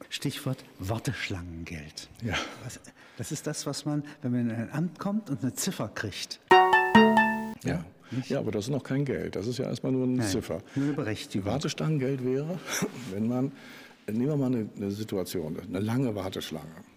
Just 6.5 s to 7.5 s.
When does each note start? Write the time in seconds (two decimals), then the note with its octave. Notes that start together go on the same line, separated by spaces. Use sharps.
6.51 F#4 A#5
6.73 A5
6.95 A3 A#5
7.17 A5